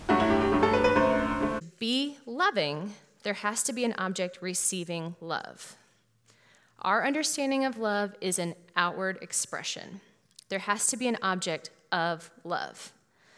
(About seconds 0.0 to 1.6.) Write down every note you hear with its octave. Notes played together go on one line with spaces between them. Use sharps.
G2 F#3 A3 F#4
E4
G4
G4
G2 F#3 A3 G4
A4
B4
B4
F#2 D3 A3 C5
D3 A3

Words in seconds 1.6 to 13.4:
be loving, there has to be an object receiving love. Our understanding of love is an outward expression. There has to be an object of love.